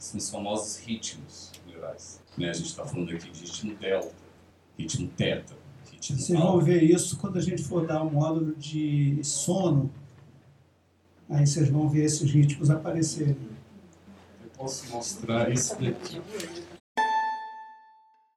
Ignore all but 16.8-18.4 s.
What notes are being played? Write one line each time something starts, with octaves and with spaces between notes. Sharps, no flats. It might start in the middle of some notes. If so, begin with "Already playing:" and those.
A5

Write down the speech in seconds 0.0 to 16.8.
São os famosos ritmos neurais. Né? A gente está falando aqui de ritmo delta, ritmo teta, ritmo Vocês vão ver isso quando a gente for dar um módulo de sono. Aí vocês vão ver esses ritmos aparecerem. Eu posso mostrar esse daqui.